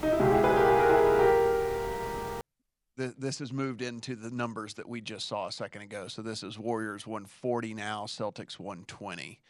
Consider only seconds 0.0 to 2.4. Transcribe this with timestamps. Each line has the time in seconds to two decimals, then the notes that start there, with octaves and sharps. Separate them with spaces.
0.03 D#4
0.12 E4
0.19 C#2 B2 G#3 G4
0.31 E4 G#4
0.44 G#4 B4
0.56 G4 A#4
0.70 G#4
0.79 A#4
0.89 E4 G#4
1.19 G4 A#4